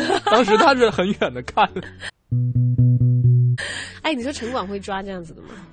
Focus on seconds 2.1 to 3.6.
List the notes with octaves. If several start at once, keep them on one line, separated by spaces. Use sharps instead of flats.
B2
B2
B2
B2
B2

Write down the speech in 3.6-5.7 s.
哎，你说城管会抓这样子的吗？